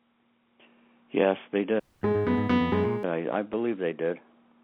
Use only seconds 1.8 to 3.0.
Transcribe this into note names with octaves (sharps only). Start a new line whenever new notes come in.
G#2 G#3
G#2
F#2 B3
G#2
F#2 B3
F2
F#2 G#3
A#2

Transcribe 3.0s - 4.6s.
I I believe they did.